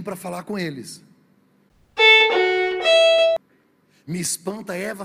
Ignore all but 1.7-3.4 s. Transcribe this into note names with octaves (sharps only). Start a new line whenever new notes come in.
A4
F#4
E5